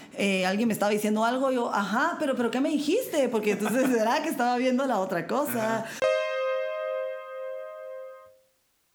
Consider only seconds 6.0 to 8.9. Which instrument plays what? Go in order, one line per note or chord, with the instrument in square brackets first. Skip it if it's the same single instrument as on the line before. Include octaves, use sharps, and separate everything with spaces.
[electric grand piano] C5 D#5